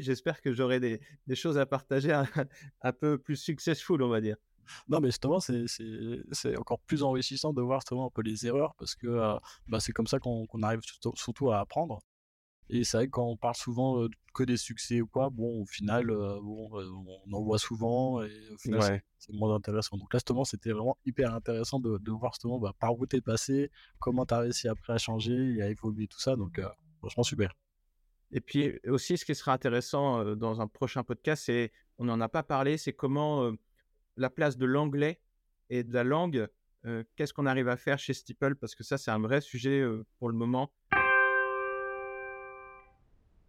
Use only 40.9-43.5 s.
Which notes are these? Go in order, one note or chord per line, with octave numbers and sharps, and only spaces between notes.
G4 C5